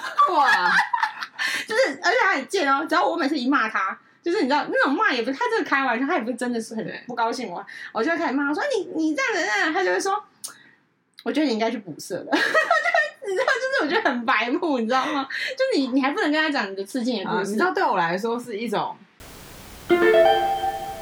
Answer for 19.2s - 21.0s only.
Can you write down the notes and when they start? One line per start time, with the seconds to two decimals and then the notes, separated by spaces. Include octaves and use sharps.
19.90 F4
20.02 A4
20.14 E5
20.25 G5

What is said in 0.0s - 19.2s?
”哇，就是而且他很贱哦，只要我每次一骂他，就是你知道那种骂也不是他这个开玩笑，他也不是真的是很不高兴我，我就会开始骂他说：“你你这样子这样。”他就会说：“我觉得你应该去补色的。”你知道，就是我觉得很白目，你知道吗？就你你还不能跟他讲你的刺青的故事，你知道对我来说是一种。